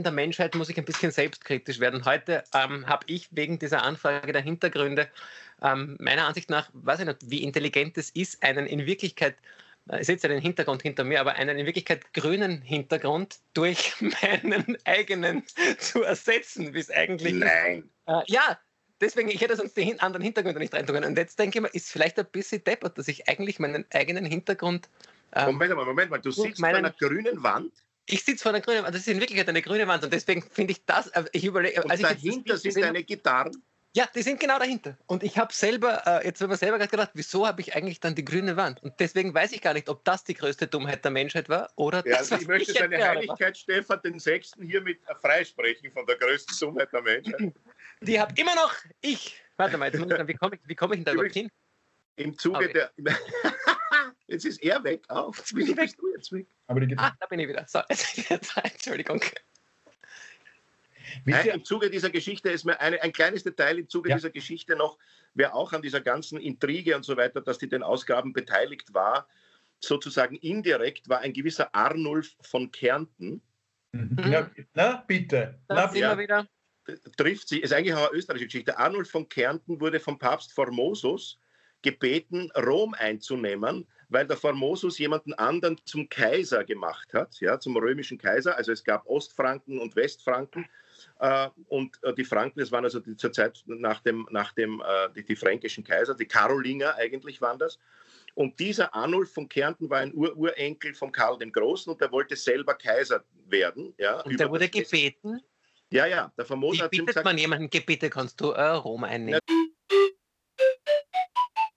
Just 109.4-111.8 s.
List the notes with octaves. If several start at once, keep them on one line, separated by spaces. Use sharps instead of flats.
E4
G4
C5
D5
F#5
B5
A5